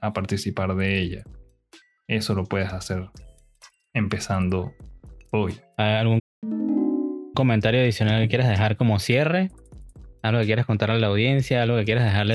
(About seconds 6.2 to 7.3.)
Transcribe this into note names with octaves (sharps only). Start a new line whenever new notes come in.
A3
D#4
C4
D4
F#4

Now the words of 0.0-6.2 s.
a participar de ella. Eso lo puedes hacer empezando hoy. ¿Algún